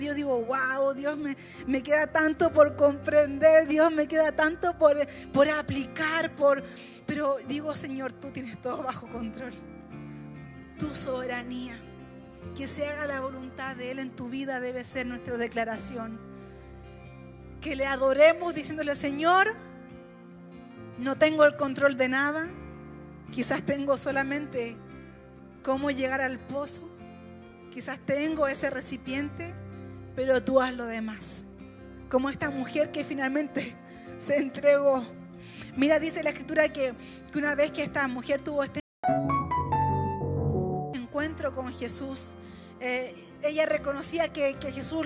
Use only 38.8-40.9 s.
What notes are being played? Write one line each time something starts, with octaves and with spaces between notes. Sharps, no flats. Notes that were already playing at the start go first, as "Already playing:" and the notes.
F#5
C#3 E5
E2
C#6
E2
B5
F#1
F#1 A5
G3
G3
F#1
D2
F#3
D3